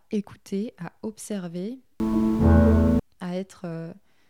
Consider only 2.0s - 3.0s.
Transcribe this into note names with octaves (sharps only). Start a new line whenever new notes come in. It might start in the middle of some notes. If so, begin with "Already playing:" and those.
Already playing: A3 E4
E4
E2 A3
A4